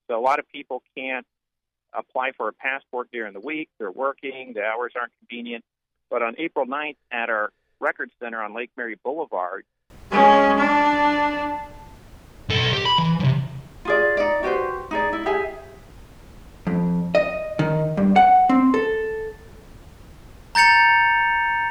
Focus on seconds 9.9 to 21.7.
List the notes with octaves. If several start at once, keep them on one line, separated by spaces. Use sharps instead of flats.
G#3 C#4
D4
B1 A4
G4
B5
E3
C3 F3
F4 G#4 D5
D#4 D5
F#4 G4 B4 C5
D#4 G#4 D5
E4
G4 G#4 E5 G#5
F2
D#5
D#3
G2
F#5
C4
A4
A#5 G6 A6 C#7 F7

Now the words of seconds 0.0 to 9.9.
So a lot of people can't apply for a passport during the week. They're working, the hours aren't convenient. But on April 9th at our Record Center on Lake Mary Boulevard.